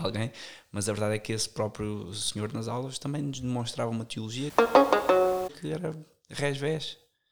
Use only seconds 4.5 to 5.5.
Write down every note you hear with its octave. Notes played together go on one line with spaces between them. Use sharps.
A#3
C#3 C#4
G#3
F#3